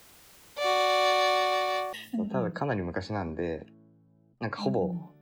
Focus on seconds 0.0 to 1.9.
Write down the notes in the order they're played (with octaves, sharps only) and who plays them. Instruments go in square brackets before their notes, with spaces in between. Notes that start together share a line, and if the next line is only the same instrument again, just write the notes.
[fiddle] F#4 D5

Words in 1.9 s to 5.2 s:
のただかなり昔なんでなんかほぼ